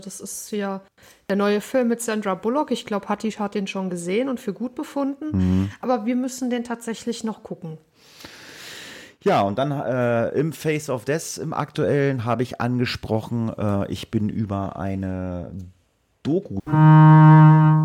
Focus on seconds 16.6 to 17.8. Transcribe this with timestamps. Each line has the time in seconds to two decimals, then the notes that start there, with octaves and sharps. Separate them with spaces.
16.71 D#3